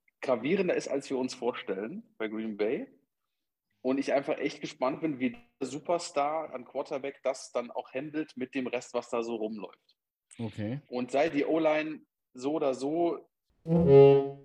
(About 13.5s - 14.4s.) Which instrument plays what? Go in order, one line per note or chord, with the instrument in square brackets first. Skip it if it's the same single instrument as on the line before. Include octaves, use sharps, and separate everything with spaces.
[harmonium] E3
F3
E2
C#3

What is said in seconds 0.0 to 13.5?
gravierender ist, als wir uns vorstellen bei Green Bay. Und ich einfach echt gespannt bin, wie der Superstar an Quarterback das dann auch handelt mit dem Rest, was da so rumläuft. Okay. Und sei die O-Line so oder so,